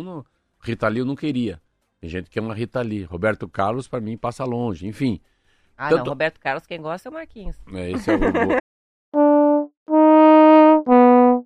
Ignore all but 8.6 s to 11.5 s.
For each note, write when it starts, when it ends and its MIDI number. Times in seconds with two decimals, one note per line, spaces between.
9.15 9.62 62
9.91 10.77 63
10.88 11.36 59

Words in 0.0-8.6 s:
Não... Rita Lee eu não queria. Tem gente que ama Rita Lee. Roberto Carlos, para mim, passa longe. Enfim. Ah, tanto... não. Roberto Carlos, quem gosta é o Marquinhos. É, esse é o